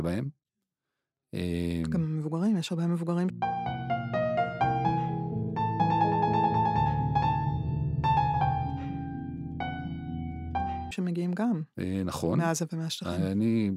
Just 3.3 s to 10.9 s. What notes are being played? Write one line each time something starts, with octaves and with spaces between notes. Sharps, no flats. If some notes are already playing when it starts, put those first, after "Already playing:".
Already playing: A#2 F3
A#3 G5
C2 F#5
A#2 F5
F3 D#5
A#3 F5
C2 G5
E3 G#5
G#3
A2
A2 A5
E3 G#5
A5
G#3 G#5
A5
G#5
A2
A5
G#5
A2 A5
G#5
D2 A5
G#5
C3
G#5
D#3 A5
E1
D2
C3
A5
D#3 G#5
G#5
E1 G5
C#3
E3
E2
E2
C#3 F#5
E3
E2
E2
F#3 G5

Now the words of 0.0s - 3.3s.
בהם. אמ, גם מבוגרים, יש הרבה מבוגרים